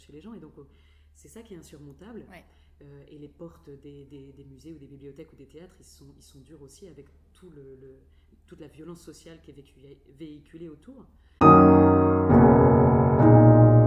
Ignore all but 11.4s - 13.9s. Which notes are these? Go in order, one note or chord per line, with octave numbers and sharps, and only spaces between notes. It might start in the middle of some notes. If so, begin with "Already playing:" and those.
F#2 D#3 F#3 A#3 C#4 D#6
F#1 E2 B2 A#3 C#4
B1 A#2 G#3 D#4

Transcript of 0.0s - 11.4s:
chez les gens. Et donc, euh, c'est ça qui est insurmontable. Euh, et les portes des, musées ou des bibliothèques ou des théâtres, ils sont, ils sont durs aussi avec tout le, toute la violence sociale qui est véhiculée autour.